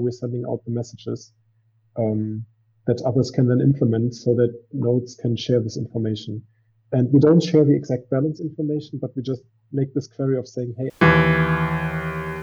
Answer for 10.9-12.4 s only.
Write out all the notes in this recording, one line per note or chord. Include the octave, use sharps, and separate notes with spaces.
D#2 E3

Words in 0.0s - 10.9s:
we're sending out the messages um, that others can then implement so that nodes can share this information. And we don't share the exact balance information, but we just make this query of saying, hey,